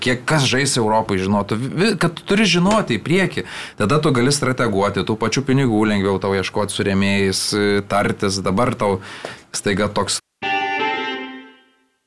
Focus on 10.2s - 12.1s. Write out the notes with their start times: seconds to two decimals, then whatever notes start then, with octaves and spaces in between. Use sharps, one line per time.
10.43 D4 G4
10.61 G4
10.79 C4 A4
10.94 F4
10.98 G4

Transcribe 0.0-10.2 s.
kiek kas žais Europai, žinotų, kad tu turi žinoti į priekį. Tada tu gali strateguoti, tų pačių pinigų lengviau tau ieškoti su rėmėjais, tartis. Dabar tau staiga toks